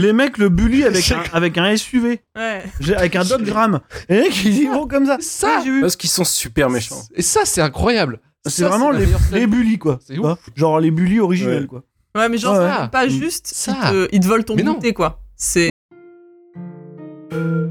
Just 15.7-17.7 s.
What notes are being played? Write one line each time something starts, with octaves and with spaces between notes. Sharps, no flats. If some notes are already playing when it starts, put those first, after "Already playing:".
F4
D3 F3 B6
D#4 D#5
E3 A#4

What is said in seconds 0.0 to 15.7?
les mecs le bully avec un, avec un SUV, Ouais. Avec un Dodge Ram. Et les mecs, ils y vont comme ça. Ça, Ouais, j'ai vu. Parce qu'ils sont super méchants. Et ça, c'est incroyable. C'est Ça, vraiment les, les bullies, quoi. C'est Tu vois Genre les bullies originels, Ouais. quoi. Ouais, mais genre, Ouais, c'est ouais. pas juste, Ça. ils te, ils te volent ton goûter, quoi. C'est.